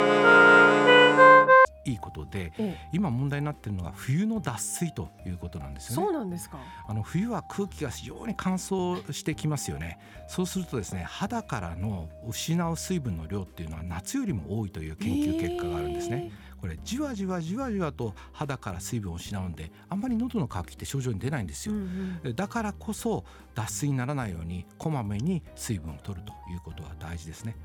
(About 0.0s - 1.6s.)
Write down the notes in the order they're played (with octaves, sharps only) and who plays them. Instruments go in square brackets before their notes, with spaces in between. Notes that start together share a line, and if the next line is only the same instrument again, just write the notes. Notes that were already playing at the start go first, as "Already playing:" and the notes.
Already playing: [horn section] D3 F3 G#3
[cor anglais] A#4
B4
C5
C5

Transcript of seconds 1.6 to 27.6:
いいことで、ええ、今問題になっているのが冬の脱水ということなんですよね。そうなんですか。あの冬は空気が非常に乾燥してきますよね。そうするとですね肌からの失う水分の量っていうのは夏よりも多いという研究結果があるんですね、えーこれじわじわじわじわと肌から水分を失うんであんまり喉の渇きって症状に出ないんですよ、うんうん、だからこそ脱水にならないようにこまめに水分を取るということが大事ですね。